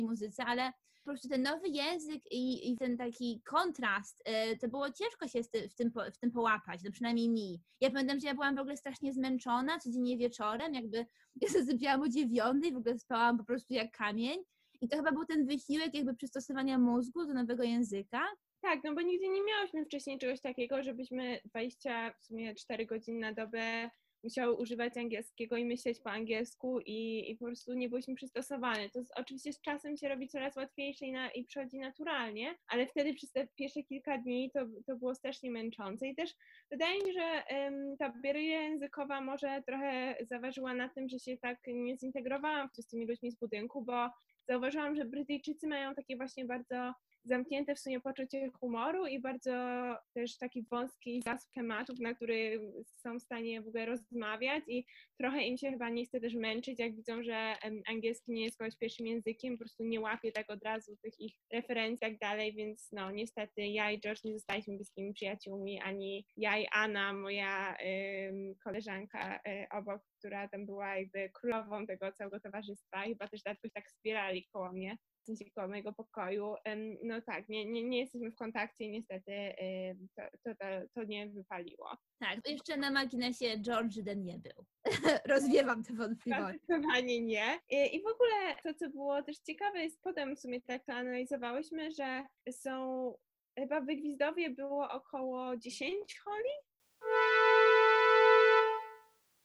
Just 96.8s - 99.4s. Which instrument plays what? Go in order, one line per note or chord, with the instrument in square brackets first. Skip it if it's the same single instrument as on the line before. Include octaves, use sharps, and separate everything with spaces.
[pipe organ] A4 B4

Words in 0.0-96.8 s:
muzyce, ale po prostu ten nowy język i, i ten taki kontrast, y, to było ciężko się w tym, w tym połapać, no przynajmniej mi. Ja pamiętam, że ja byłam w ogóle strasznie zmęczona codziennie wieczorem, jakby ja zasypiałam o dziewiątej, w ogóle spałam po prostu jak kamień i to chyba był ten wysiłek jakby przystosowania mózgu do nowego języka. Tak, no bo nigdy nie miałyśmy wcześniej czegoś takiego, żebyśmy 20, w sumie 4 godziny na dobę musiały używać angielskiego i myśleć po angielsku i, i po prostu nie byliśmy przystosowane. To oczywiście z czasem się robi coraz łatwiejsze i, na, i przychodzi naturalnie, ale wtedy przez te pierwsze kilka dni to, to było strasznie męczące i też wydaje mi się, że um, ta bariera językowa może trochę zaważyła na tym, że się tak nie zintegrowałam z tymi ludźmi z budynku, bo zauważyłam, że Brytyjczycy mają takie właśnie bardzo zamknięte w sumie poczucie humoru i bardzo też taki wąski zasób tematów, na który są w stanie w ogóle rozmawiać i trochę im się chyba nie chce też męczyć, jak widzą, że angielski nie jest kogoś pierwszym językiem, po prostu nie łapie tak od razu tych ich referencji i tak dalej, więc no niestety ja i Josh nie zostaliśmy bliskimi przyjaciółmi, ani ja i Anna, moja koleżanka y, obok, która tam była jakby królową tego całego towarzystwa, chyba też dlatego tak wspierali koło mnie w sensie koło mojego pokoju. No tak, nie, nie, nie jesteśmy w kontakcie niestety to, to, to, to nie wypaliło. Tak, jeszcze na marginesie George Den nie był. Rozwiewam te wątpliwości. Zdecydowanie nie. I, I w ogóle to, co było też ciekawe, jest potem w sumie tak to analizowałyśmy, że są chyba w Gwizdowie było około 10 holi